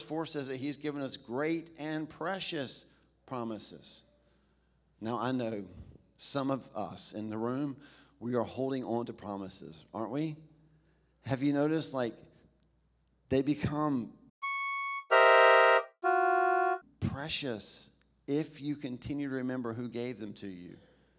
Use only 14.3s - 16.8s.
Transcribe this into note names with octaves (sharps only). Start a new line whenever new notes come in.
C#6
G4 A#4 C5 D#5 E5 F6
F4 F#4